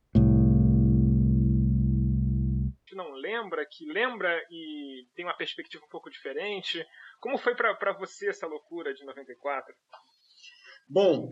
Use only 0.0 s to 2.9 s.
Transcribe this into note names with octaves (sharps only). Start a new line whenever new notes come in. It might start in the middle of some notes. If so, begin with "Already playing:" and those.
C2 A2